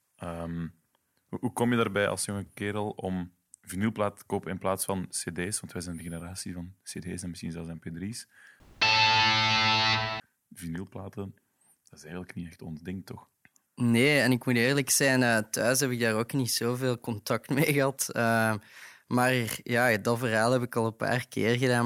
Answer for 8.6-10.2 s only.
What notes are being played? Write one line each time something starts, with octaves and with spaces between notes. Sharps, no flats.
A2 A4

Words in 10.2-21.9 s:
Vinylplaten, dat is eigenlijk niet echt ons ding, toch? Nee, en ik moet eerlijk zijn, uh, thuis heb ik daar ook niet zoveel contact mee gehad. Uh, maar ja, dat verhaal heb ik al een paar keer gedaan.